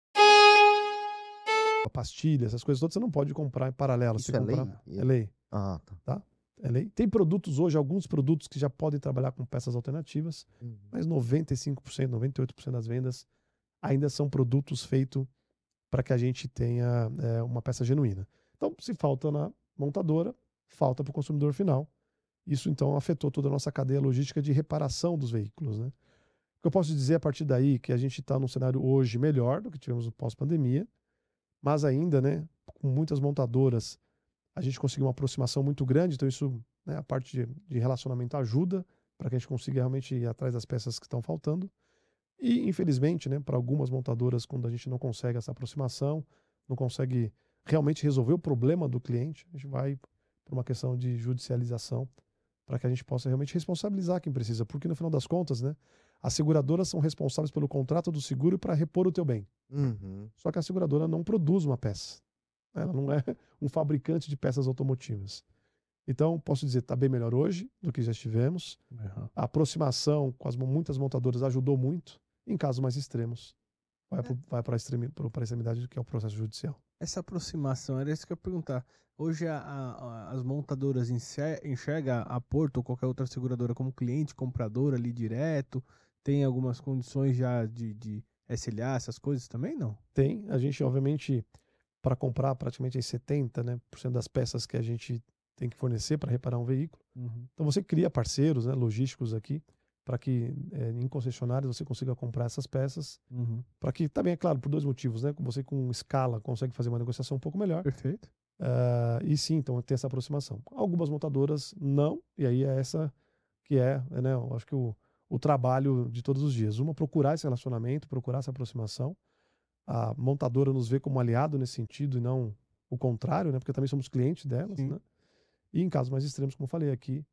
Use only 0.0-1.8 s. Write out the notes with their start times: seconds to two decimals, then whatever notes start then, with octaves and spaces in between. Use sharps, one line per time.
0.17 G#4
1.48 A4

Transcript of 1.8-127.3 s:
a pastilha, essas coisas todas você não pode comprar em paralelo. Isso é comprar... lei? É lei. Ah, tá. É lei. Tem produtos hoje, alguns produtos que já podem trabalhar com peças alternativas, Uhum. mas 95%, 98% das vendas ainda são produtos feitos para que a gente tenha é, uma peça genuína. Então, se falta na montadora, falta para o consumidor final. Isso então afetou toda a nossa cadeia logística de reparação dos veículos. Né? O que eu posso dizer a partir daí que a gente está num cenário hoje melhor do que tivemos no pós-pandemia, mas ainda, né, com muitas montadoras, a gente conseguiu uma aproximação muito grande, então isso, né, a parte de, de relacionamento ajuda para que a gente consiga realmente ir atrás das peças que estão faltando. E, infelizmente, né, para algumas montadoras, quando a gente não consegue essa aproximação, não consegue realmente resolver o problema do cliente, a gente vai para uma questão de judicialização para que a gente possa realmente responsabilizar quem precisa, porque no final das contas, né, as seguradoras são responsáveis pelo contrato do seguro para repor o teu bem. Uhum. Só que a seguradora não produz uma peça. Ela não é um fabricante de peças automotivas. Então, posso dizer, está bem melhor hoje do que já estivemos. Uhum. A aproximação com as muitas montadoras ajudou muito. Em casos mais extremos, vai, vai para a extremidade, que é o processo judicial. Essa aproximação, era isso que eu ia perguntar. Hoje a- a- as montadoras enxer- enxergam a Porto ou qualquer outra seguradora como cliente, comprador ali direto? Tem algumas condições já de, de SLA, essas coisas também, não? Tem, a gente, obviamente, para comprar praticamente aí 70% né, por cento das peças que a gente tem que fornecer para reparar um veículo. Então você cria parceiros né, logísticos aqui para que eh, em concessionárias você consiga comprar essas peças Uhum. Para que, também é claro, por dois motivos, né? Você com escala consegue fazer uma negociação um pouco melhor. Perfeito. Ah, e sim, então tem essa aproximação. Algumas montadoras não, e aí é essa que é, né? Eu acho que o, o trabalho de todos os dias. Uma, procurar esse relacionamento, procurar essa aproximação. A montadora nos vê como aliado nesse sentido e não o contrário, né? Porque também somos clientes delas, Sim. né? E em casos mais extremos, como eu falei aqui,